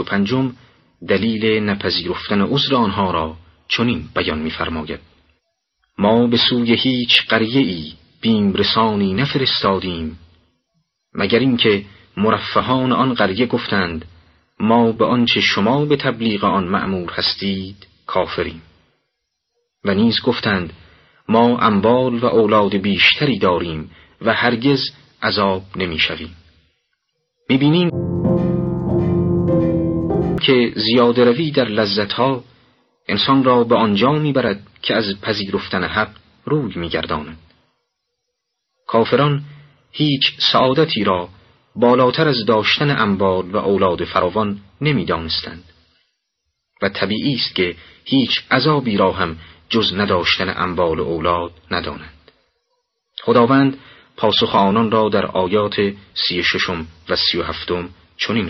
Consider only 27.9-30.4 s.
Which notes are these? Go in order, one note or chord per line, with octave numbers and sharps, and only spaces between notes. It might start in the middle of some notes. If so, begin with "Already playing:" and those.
Already playing: G1 F2 C3
C2 C3 F3 C5
G1 F2 C3 F3
E1 E2 E3 C5
D2 C3 F3 G4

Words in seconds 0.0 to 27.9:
و پنجم دلیل نپذیرفتن عذر آنها را چنین بیان میفرماید. ما به سوی هیچ قریه ای بیم رسانی نفرستادیم مگر اینکه مرفهان آن قریه گفتند ما به آنچه شما به تبلیغ آن مأمور هستید کافریم. و نیز گفتند ما اموال و اولاد بیشتری داریم و هرگز عذاب نمی‌شویم. می‌بینیم